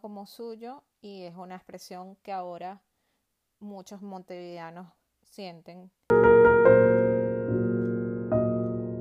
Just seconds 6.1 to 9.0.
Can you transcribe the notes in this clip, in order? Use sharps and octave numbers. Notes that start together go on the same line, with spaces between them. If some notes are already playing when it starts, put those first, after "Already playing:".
Already playing: A#2 F#3 G#4 A#4
A#4
A#4
A#2 F#3 C5
A#2 F#3
A#2 F#3 D#5